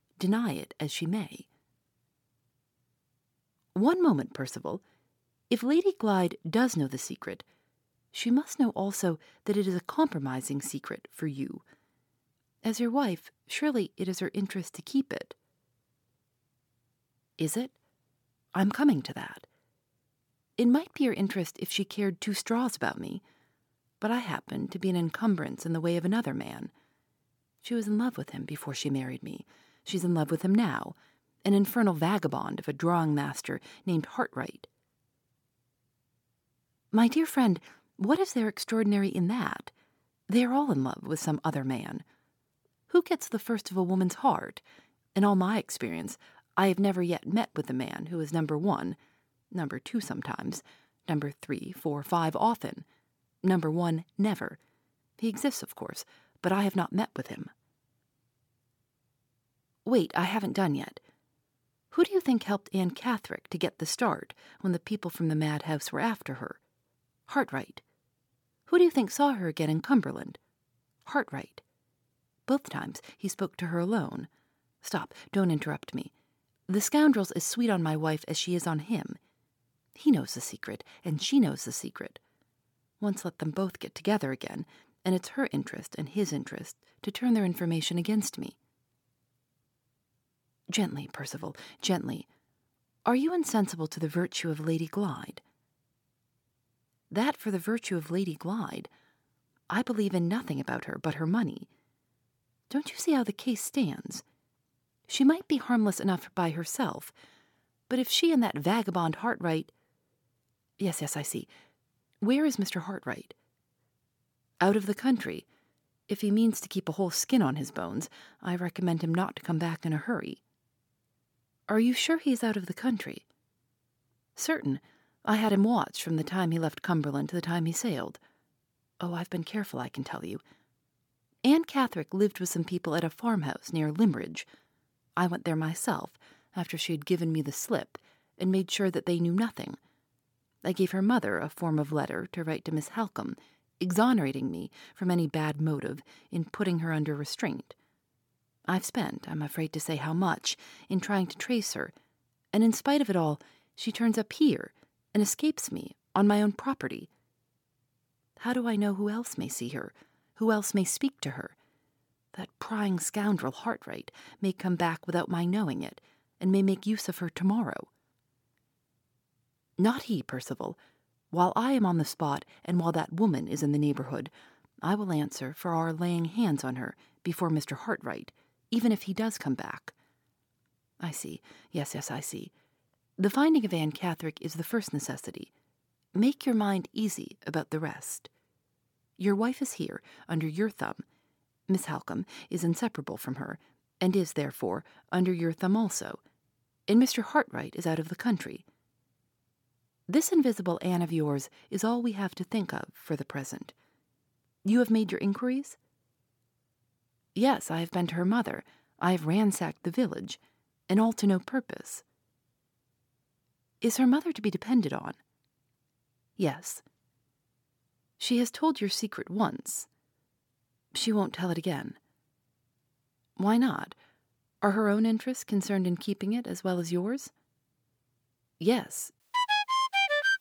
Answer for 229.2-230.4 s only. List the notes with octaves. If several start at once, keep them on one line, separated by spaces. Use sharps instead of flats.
B5
G#5
C6
G5
D5
G6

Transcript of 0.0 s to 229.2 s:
deny it as she may? One moment, Percival. If Lady Glyde does know the secret, she must know also that it is a compromising secret for you as your wife, surely it is her interest to keep it. Is it? I'm coming to that. It might be her interest if she cared two straws about me, but I happen to be an encumbrance in the way of another man. She was in love with him before she married me. She's in love with him now, an infernal vagabond of a drawing master named Hartright. My dear friend, what is there extraordinary in that? They are all in love with some other man. Who gets the first of a woman's heart? In all my experience, I have never yet met with a man who is number one, number two sometimes, number three, four, five often. Number one, never. He exists, of course, but I have not met with him. Wait, I haven't done yet. Who do you think helped Anne Catherick to get the start when the people from the madhouse were after her? Hartright. Who do you think saw her again in Cumberland? Hartright. Both times he spoke to her alone. Stop, don't interrupt me. The scoundrel's as sweet on my wife as she is on him. He knows the secret, and she knows the secret. Once let them both get together again, and it's her interest and his interest to turn their information against me. Gently, Percival, gently. Are you insensible to the virtue of Lady Glyde? That for the virtue of Lady Glyde. I believe in nothing about her but her money. Don't you see how the case stands? She might be harmless enough by herself, but if she and that vagabond Hartright. Yes, yes, I see. Where is Mr. Hartright? Out of the country. If he means to keep a whole skin on his bones, I recommend him not to come back in a hurry. Are you sure he is out of the country? Certain. I had him watched from the time he left Cumberland to the time he sailed. Oh, I've been careful, I can tell you. Anne Catherick lived with some people at a farmhouse near Limmeridge. I went there myself after she had given me the slip and made sure that they knew nothing. I gave her mother a form of letter to write to Miss Halcombe, exonerating me from any bad motive in putting her under restraint. I've spent, I'm afraid to say how much, in trying to trace her, and in spite of it all, she turns up here and escapes me on my own property. How do I know who else may see her? Who else may speak to her? That prying scoundrel Hartright may come back without my knowing it, and may make use of her tomorrow. Not he, Percival. While I am on the spot, and while that woman is in the neighborhood, I will answer for our laying hands on her before Mr. Hartright, even if he does come back. I see. Yes, yes, I see. The finding of Anne Catherick is the first necessity. Make your mind easy about the rest. Your wife is here, under your thumb. Miss Halcombe is inseparable from her, and is, therefore, under your thumb also. And Mr. Hartright is out of the country. This invisible Anne of yours is all we have to think of for the present. You have made your inquiries? Yes, I have been to her mother. I have ransacked the village, and all to no purpose. Is her mother to be depended on? Yes. She has told your secret once. She won't tell it again. Why not? Are her own interests concerned in keeping it as well as yours? Yes,